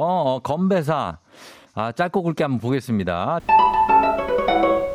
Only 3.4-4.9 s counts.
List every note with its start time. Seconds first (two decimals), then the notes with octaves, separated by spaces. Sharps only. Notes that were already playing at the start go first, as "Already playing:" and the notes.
3.49 A5
3.59 B5
3.73 A5
3.88 C#4 A4 A5
4.03 E5
4.18 C#5
4.28 B4
4.38 C#5
4.48 E4 B4 F#5
4.63 C#5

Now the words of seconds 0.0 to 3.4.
어, 건배사. 아, 짧고 굵게 한번 보겠습니다.